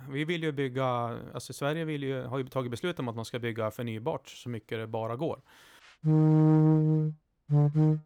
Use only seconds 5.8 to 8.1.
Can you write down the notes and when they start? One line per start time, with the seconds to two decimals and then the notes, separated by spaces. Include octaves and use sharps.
6.04 D#3
7.49 D3
7.74 D#3